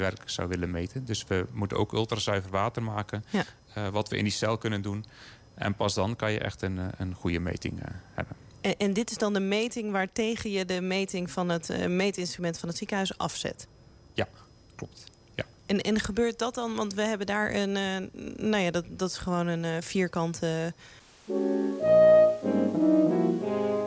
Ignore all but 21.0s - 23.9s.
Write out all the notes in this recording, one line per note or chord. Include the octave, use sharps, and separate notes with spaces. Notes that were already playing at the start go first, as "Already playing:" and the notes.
G#3 C#4 F#4 G4 A4 C#5
A#1 D#5
G#2 G3 A#3 C4 C#4
E3 F#3 D4 D#4
F3 G3 A#3 E4 F#4
G#2 C3 G#3